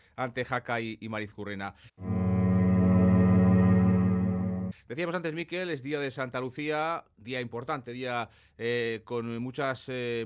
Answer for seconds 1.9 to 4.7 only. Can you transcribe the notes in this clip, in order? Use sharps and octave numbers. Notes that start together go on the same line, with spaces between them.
F#2 A2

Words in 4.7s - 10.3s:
Decíamos antes, Miquel, es día de Santa Lucía, día importante, día eh, con muchas eh,